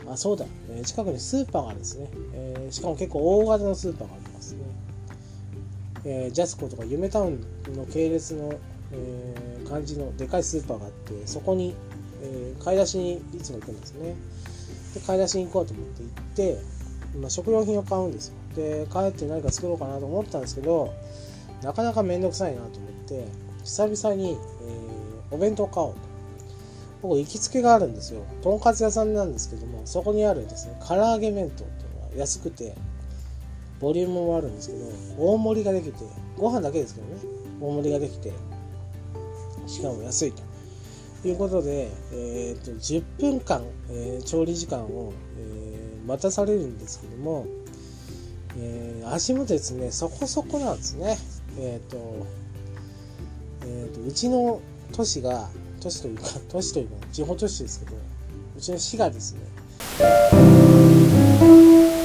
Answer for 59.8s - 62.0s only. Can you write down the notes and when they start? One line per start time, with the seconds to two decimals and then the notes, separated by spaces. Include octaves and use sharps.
60.00 D5 F5
60.32 G#2 C3 E3 G3 C4 D#4
61.11 G#2 C#4
61.41 E4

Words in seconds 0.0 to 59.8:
あそうだ、えー、近くにスーパーがですね、えー、しかも結構大型のスーパーがありますね。えー、ジャスコとか夢タウンの系列の、えー、感じのでかいスーパーがあってそこに、えー、買い出しにいつも行くんですね。で買い出しに行こうと思って行って、まあ、食料品を買うんですよ。で帰って何か作ろうかなと思ったんですけどなかなか面倒くさいなと思って久々に、えお弁当買おうと。僕行きつけがあるんですよ。とんかつ屋さんなんですけどもそこにあるですね唐揚げ弁当っていうのが安くてボリュームもあるんですけど大盛りができてご飯だけですけどね大盛りができてしかも安いと。ということで、えーと、10分間、えー、調理時間を、えー、待たされるんですけども、えー、味もですねそこそこなんですね。えっ、ー、と,、えーと、うちの都市が都市というか 都市というか地方都市ですけどうちの市がですね